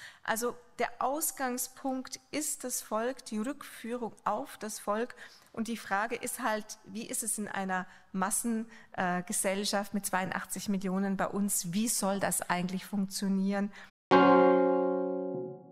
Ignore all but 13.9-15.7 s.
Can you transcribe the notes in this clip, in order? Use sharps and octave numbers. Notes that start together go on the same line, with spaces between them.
F#3 C#4 C5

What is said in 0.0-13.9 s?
Also der Ausgangspunkt ist das Volk, die Rückführung auf das Volk. Und die Frage ist halt, wie ist es in einer Massengesellschaft äh, mit 82 Millionen bei uns, wie soll das eigentlich funktionieren,